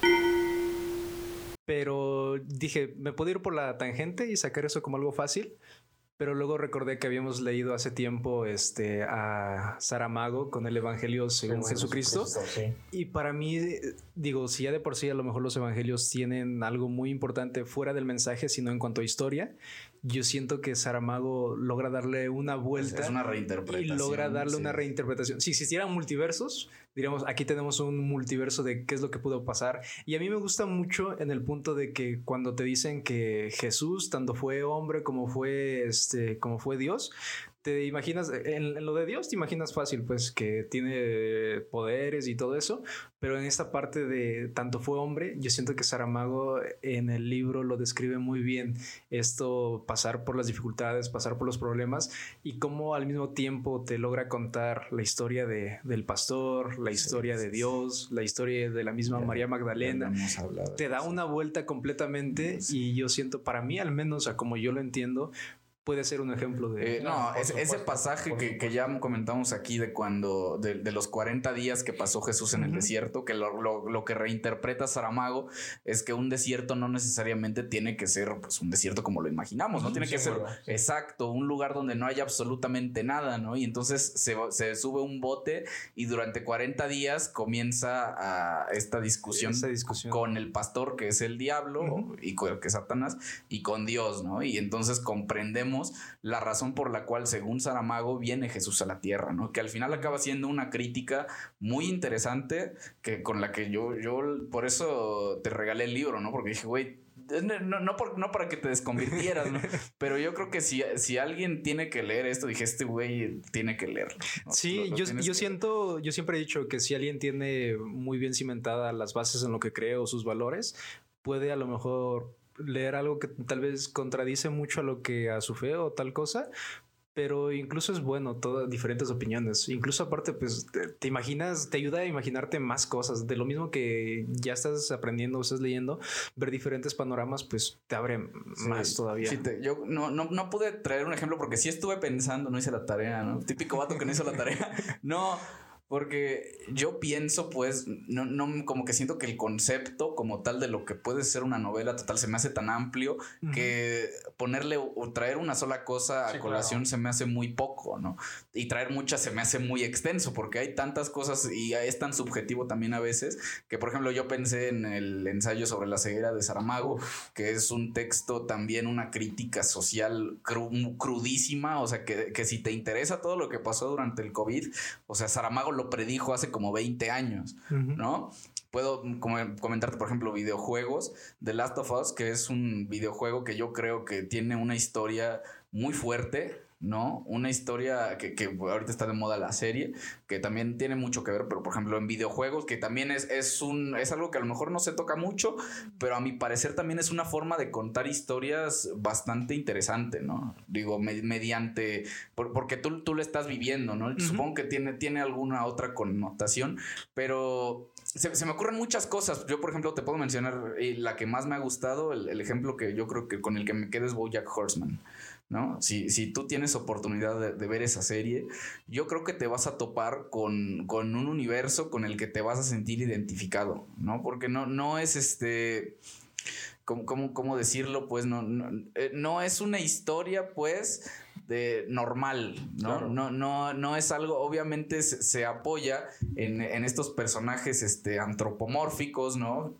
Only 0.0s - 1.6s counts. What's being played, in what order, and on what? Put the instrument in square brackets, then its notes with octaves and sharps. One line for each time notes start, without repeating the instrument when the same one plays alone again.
[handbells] F4 C7